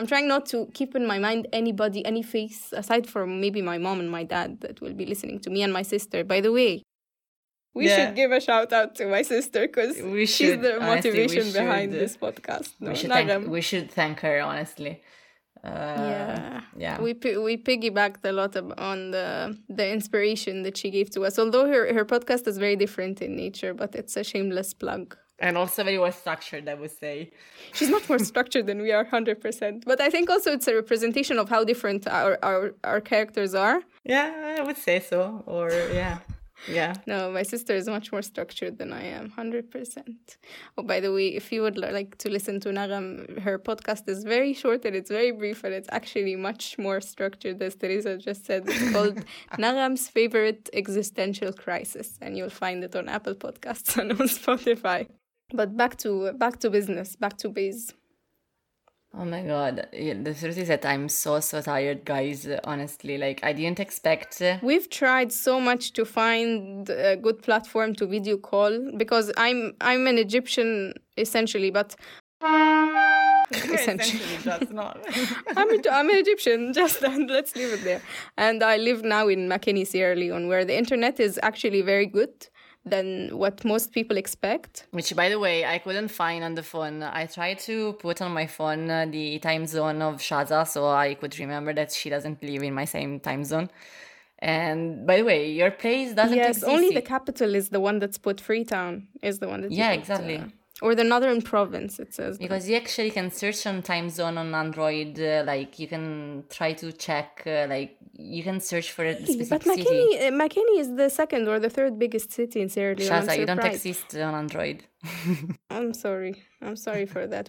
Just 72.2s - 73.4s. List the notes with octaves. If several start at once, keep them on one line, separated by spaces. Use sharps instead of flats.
D#4
G5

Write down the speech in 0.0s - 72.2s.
I'm trying not to keep in my mind anybody, any face aside from maybe my mom and my dad that will be listening to me and my sister. By the way, we Yeah. should give a shout out to my sister because she's the honestly, motivation behind should. this podcast. No, we should thank we should thank her honestly uh, yeah. yeah We we piggybacked a lot on the the inspiration that she gave to us. Although her her podcast is very different in nature, but it's a shameless plug. And also very well structured i would say She's much more structured than we are, hundred percent. But I think also it's a representation of how different our, our our characters are. yeah i would say so or yeah yeah No, my sister is much more structured than I am, hundred percent. Oh, by the way, if you would like to listen to Nagam, her podcast is very short and it's very brief, and it's actually much more structured, as Teresa just said. It's called Nagam's favorite existential crisis, and you'll find it on Apple Podcasts and on Spotify. But back to back to business, back to base. oh my god Yeah, the truth is that i'm so so tired guys honestly like i didn't expect uh, We've tried so much to find a good platform to video call because I'm I'm an Egyptian essentially, but